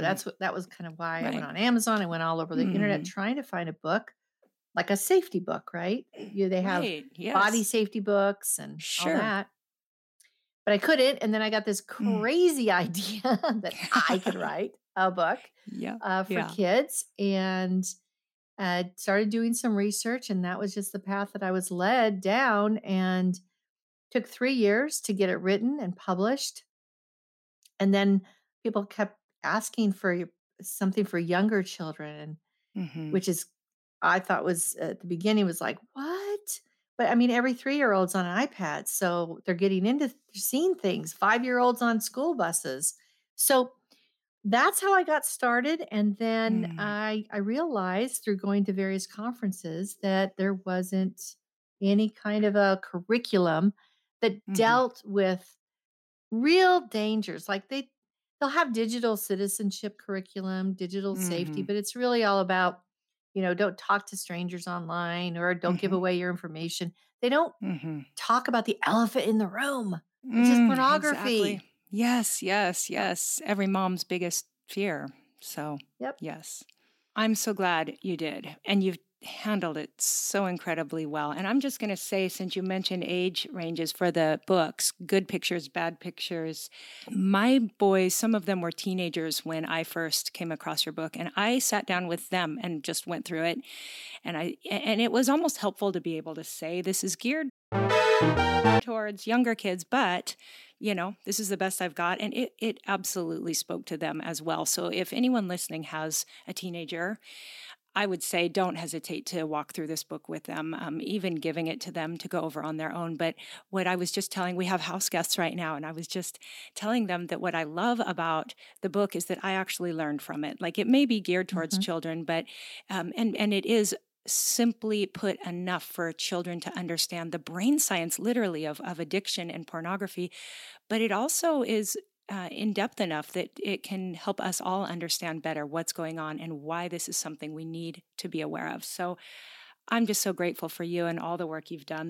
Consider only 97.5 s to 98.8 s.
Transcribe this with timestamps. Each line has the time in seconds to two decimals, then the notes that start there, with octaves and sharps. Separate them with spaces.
97.72 A2 G3
97.89 A4 B4 D#5 A5 G#6 B6
98.21 B2 E3 D#4
98.35 E2 A#4 G5
98.64 A2 A3 A#4 G5 A5